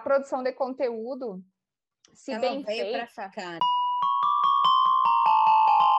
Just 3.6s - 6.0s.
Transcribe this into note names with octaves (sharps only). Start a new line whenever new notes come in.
B5
C#6
D6
C#6
C6
C6
A#5
A5
A5
G#5
C6